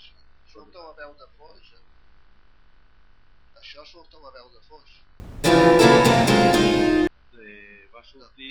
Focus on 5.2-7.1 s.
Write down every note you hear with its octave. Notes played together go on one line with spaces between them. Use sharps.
C#3 E3 F3 A3 F4 G4
C#3 E3 A#3 E4 F#4 A4
F#2 C3 A#3 C4
F#3 G#3 F4 C5
D#4 F4